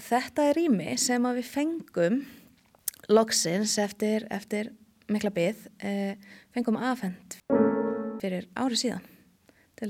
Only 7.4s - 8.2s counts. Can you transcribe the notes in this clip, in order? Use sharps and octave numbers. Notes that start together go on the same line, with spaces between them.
A3 A#3 C#4